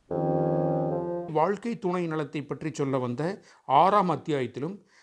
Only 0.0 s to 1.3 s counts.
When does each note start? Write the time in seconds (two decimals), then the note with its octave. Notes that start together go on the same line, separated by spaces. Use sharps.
0.11 F2 D#3 C#4 G4
0.91 F3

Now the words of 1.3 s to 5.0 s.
வாழ்க்கை துணை நலத்தை பற்றி சொல்ல வந்த ஆறாம் அத்தியாயத்திலும்